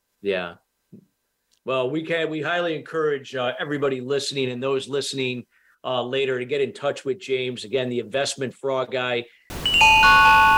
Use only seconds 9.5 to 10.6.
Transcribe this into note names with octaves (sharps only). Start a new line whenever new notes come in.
F#7
F7
A5 D#7
C#6 F#6
A5